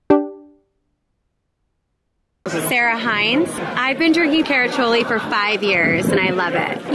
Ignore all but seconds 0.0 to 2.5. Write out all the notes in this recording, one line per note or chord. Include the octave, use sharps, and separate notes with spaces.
D4 G4